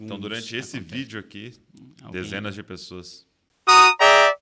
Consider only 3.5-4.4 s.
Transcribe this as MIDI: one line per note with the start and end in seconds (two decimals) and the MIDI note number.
3.68 3.89 66
3.68 3.89 82
3.68 3.89 87
3.99 4.28 68
3.99 4.28 74
3.99 4.28 76
3.99 4.28 79
3.99 4.28 82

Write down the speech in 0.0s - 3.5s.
Então, durante esse acontece. vídeo aqui, Alguém... dezenas de pessoas.